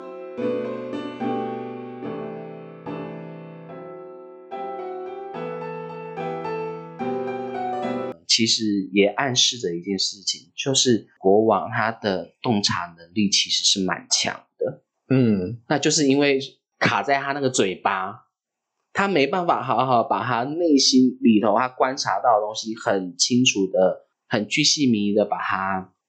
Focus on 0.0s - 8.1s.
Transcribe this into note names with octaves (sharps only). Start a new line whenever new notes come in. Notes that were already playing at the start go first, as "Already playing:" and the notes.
Already playing: F#3 C4 E4 C5
B2 A3 D4 B4
C5
D4 D5
B2 A3 D4 G4 G5
C3 E3 A3 D4
C3 E3 A3 D4 A4 A5
F#3 C4 E4
F#3 C4 E4 G4 G5
F#4 F#5
G4 G5
E3 B3 E4 A4 A5
A4 A5
A4 A5
E3 B3 E4 G4 G5
A4 A5
B2 G3 C4 G4 G5
G4 G5
G5
F#4 F#5
D5
B2 G3 C4 E4 E5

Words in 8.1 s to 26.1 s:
其实也暗示着一件事情，就是国王他的洞察能力其实是蛮强的。嗯，那就是因为卡在他那个嘴巴，他没办法好好把他内心里头他观察到的东西很清楚的、很具细迷的把它